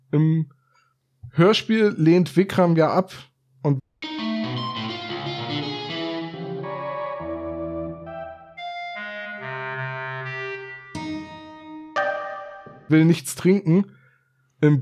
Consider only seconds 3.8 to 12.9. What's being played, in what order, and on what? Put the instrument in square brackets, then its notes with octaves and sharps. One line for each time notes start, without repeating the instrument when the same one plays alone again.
[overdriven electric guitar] D#4
A3
B2
C6
A2
F4
C#2
F4
A#2
D3
G#4
E3
[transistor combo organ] C#3 F3 G4
C#5 D5 G#5 A#5 B5 C#6
E2 E3 D5
E5 G5
[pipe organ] F5
G#3
C3
C3
G4
[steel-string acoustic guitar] D#4
[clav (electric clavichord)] D5 D#5 G5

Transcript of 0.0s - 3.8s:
Im Hörspiel lehnt Vikram ja ab und